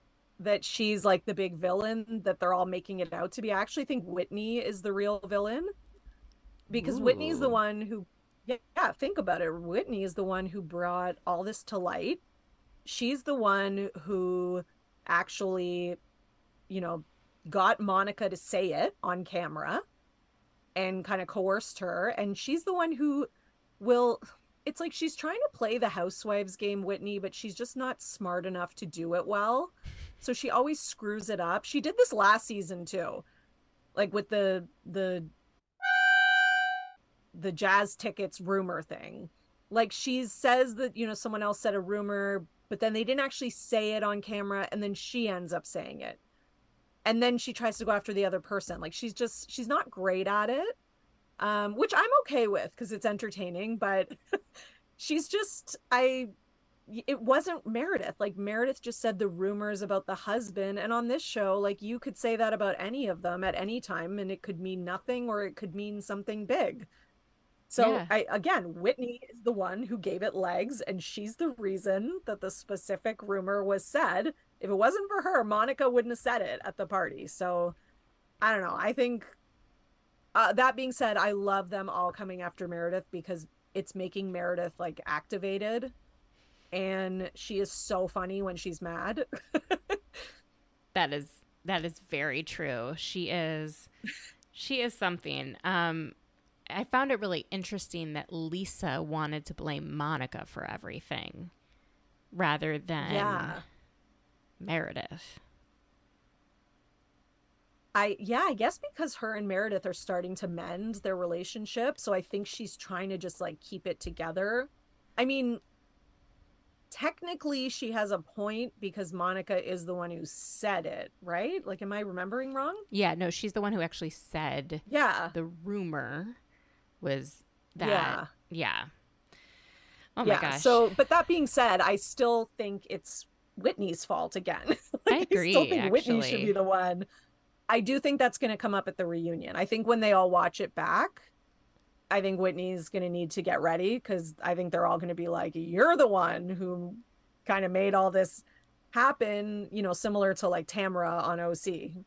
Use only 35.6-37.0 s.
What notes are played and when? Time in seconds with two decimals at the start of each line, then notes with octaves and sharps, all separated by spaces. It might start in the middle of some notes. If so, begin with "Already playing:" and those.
35.83 F#5 G5